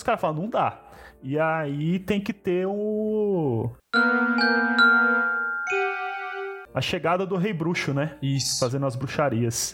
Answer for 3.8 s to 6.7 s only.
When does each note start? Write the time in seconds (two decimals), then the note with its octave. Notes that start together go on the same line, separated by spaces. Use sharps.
3.94 A#3 B3 F6 F#6
4.38 G#5 G6
4.79 F6
5.67 G4 F#5 C#7 D#7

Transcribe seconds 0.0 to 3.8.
os caras falam, não dá. E aí tem que ter o...